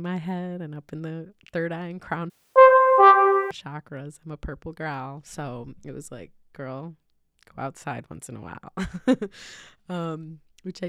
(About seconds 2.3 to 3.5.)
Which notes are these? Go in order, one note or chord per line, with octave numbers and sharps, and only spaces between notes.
C5
G4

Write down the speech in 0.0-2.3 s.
my head and up in the third eye and crown